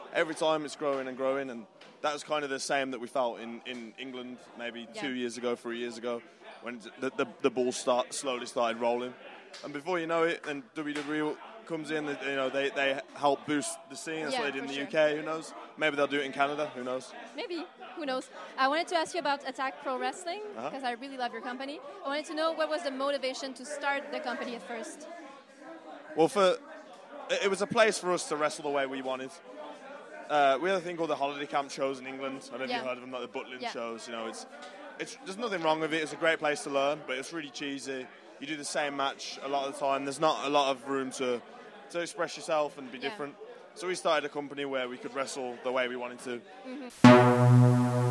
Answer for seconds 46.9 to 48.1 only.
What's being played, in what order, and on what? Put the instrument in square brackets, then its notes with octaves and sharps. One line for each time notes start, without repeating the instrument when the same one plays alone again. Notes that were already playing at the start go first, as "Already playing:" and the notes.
[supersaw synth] B2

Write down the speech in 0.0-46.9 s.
every time it's growing and growing, and that was kind of the same that we felt in, in England maybe Yeah. two years ago, three years ago, when the, the, the ball start slowly started rolling. And before you know it, then WWE comes in. You know, they, they help boost the scene. That's Yeah, what they did in the sure. UK. Who knows? Maybe they'll do it in Canada. Who knows? maybe. Who knows? I wanted to ask you about Attack Pro Wrestling Uh-huh. because I really love your company. I wanted to know what was the motivation to start the company at first. Well, for it was a place for us to wrestle the way we wanted. Uh, we had a thing called the holiday camp shows in England. I don't know if Yeah. you heard of them, like the Butlin Yeah. shows. You know, it's it's there's nothing wrong with it. It's a great place to learn, but it's really cheesy. You do the same match a lot of the time. There's not a lot of room to to express yourself and be Yeah. different. So we started a company where we could wrestle the way we wanted to. Mm-hmm.